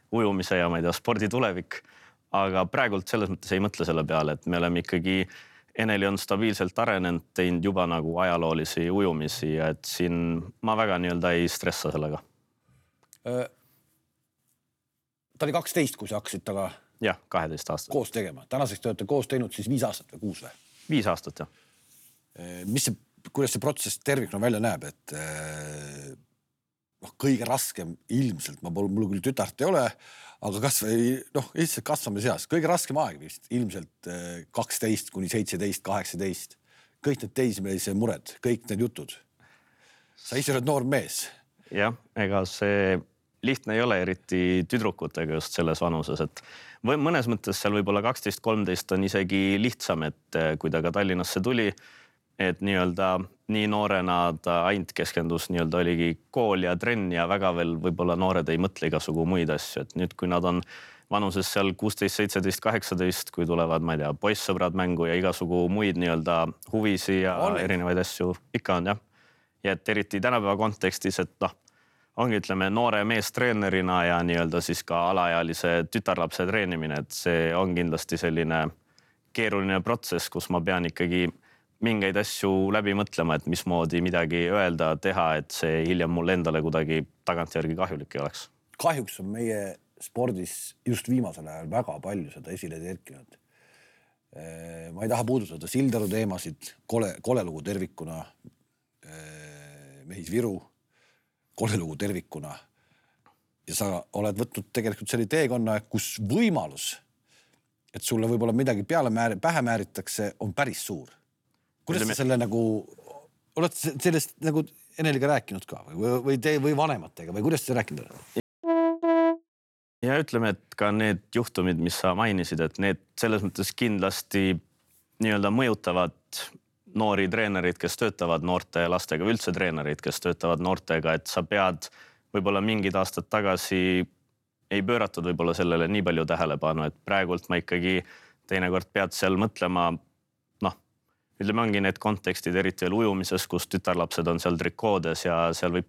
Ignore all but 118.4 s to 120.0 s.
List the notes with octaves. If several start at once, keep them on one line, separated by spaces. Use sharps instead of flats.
E4
E4